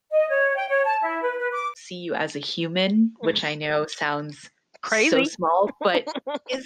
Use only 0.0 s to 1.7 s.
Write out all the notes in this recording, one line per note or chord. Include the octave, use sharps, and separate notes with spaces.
D#5
C#5
G5
C#5
A5
E4
B4
B4
D6